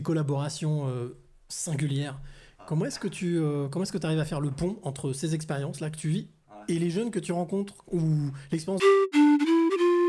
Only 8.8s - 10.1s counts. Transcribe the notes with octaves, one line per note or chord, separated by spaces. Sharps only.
G4
D4
D4
E4
G4
F4